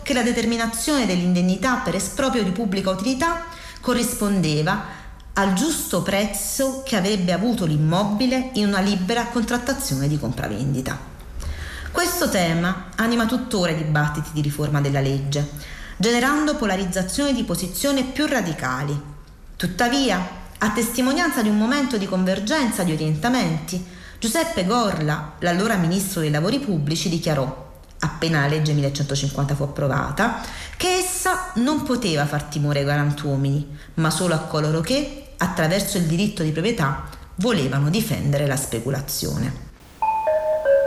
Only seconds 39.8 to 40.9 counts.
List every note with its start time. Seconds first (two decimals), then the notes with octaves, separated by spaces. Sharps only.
40.02 A5
40.27 D#5
40.53 D#5
40.65 C#5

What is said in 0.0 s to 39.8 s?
che la determinazione dell'indennità per esproprio di pubblica utilità corrispondeva al giusto prezzo che avrebbe avuto l'immobile in una libera contrattazione di compravendita. Questo tema anima tuttora i dibattiti di riforma della legge, generando polarizzazioni di posizione più radicali. Tuttavia, a testimonianza di un momento di convergenza di orientamenti, Giuseppe Gorla, l'allora ministro dei lavori pubblici, dichiarò appena la legge 1150 fu approvata, che essa non poteva far timore ai galantuomini, ma solo a coloro che, attraverso il diritto di proprietà, volevano difendere la speculazione.